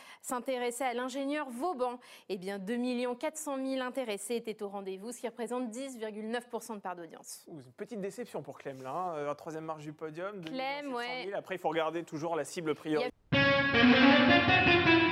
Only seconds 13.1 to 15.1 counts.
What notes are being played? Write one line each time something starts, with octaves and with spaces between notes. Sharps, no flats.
C#4
A#3
B3
C4
C#4
D4
F4
F#4
F4
E4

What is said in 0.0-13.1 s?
s'intéressait à l'ingénieur Vauban. Eh bien, 2 400 000 intéressés étaient au rendez-vous, ce qui représente 10,9% de part d'audience. Une petite déception pour Clem là, hein. Euh, troisième marche du podium. 2 Clem, 700 000. ouais. Après, il faut regarder toujours la cible Il y prioritaire.